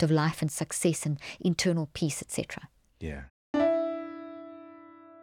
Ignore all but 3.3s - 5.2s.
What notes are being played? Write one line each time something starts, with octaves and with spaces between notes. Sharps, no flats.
D4
E4